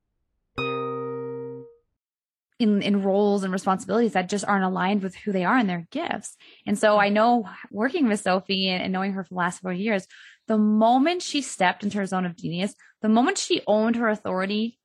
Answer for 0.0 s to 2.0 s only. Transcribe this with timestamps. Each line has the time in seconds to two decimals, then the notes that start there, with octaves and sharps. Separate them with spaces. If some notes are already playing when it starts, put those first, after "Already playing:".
0.58 C3 A#4 D#6